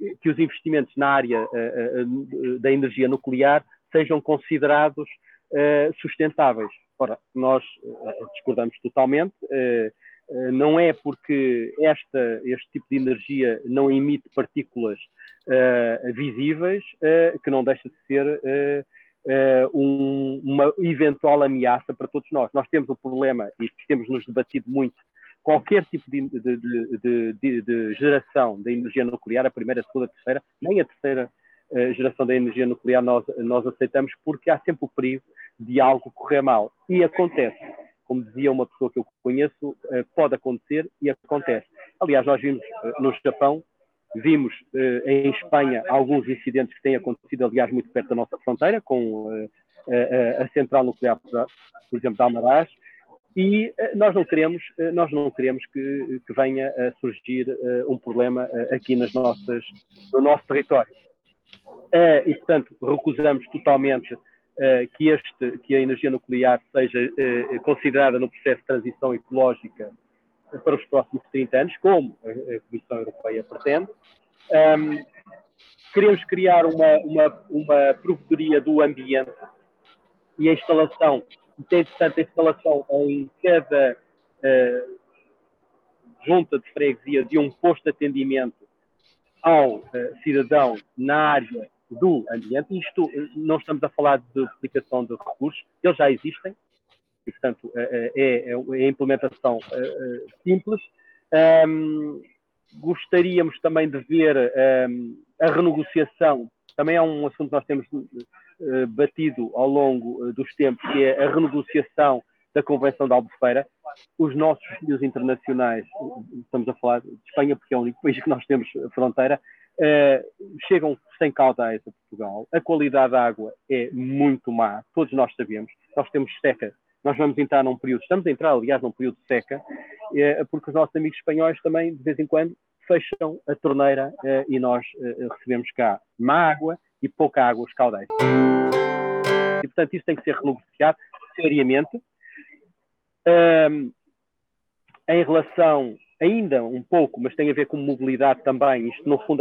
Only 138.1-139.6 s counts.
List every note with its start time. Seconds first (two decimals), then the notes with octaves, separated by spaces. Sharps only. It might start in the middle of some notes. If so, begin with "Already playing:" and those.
Already playing: A4
138.19 C3 E3 G3 C4
138.72 D3 G3 C4
139.24 D3 G3 C4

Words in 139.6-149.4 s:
E, portanto, isso tem que ser renegociado seriamente. Em relação, ainda um pouco, mas tem a ver com mobilidade também, isto no fundo